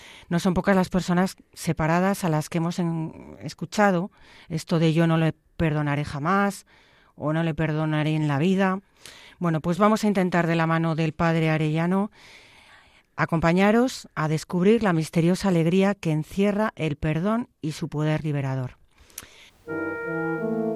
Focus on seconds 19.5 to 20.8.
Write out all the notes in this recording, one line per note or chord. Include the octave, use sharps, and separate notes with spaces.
G2 D#3 E3 A#4
E3
E3 A3 A#3